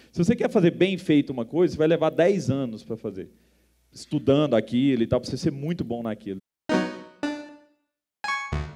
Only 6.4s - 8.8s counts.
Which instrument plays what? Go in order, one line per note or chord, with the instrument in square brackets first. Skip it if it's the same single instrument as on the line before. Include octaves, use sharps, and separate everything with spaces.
[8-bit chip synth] F#3 B3 D#4
D4
G#5 C#6
D2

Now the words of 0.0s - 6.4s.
Se você quer fazer bem feito uma coisa, você vai levar 10 anos para fazer estudando aquilo e tal, para você ser muito bom naquilo.